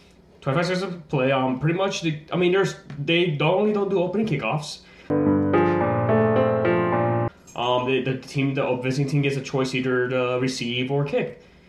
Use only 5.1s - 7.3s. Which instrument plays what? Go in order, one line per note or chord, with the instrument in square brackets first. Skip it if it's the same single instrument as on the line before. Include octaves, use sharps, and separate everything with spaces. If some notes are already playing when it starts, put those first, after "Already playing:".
Already playing: [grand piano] G2 D3 G3 B3
G2
F3 G#4
A#2
A3
C4
F3
A#2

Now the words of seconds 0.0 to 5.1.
25 seconds of play. Um, pretty much. The, I mean, there's they don't only don't do opening kickoffs.